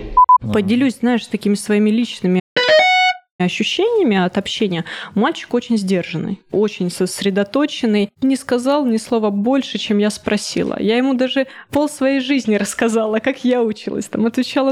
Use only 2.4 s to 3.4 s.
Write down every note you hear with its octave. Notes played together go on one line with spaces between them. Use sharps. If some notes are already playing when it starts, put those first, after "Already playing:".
B4
D#5
F#5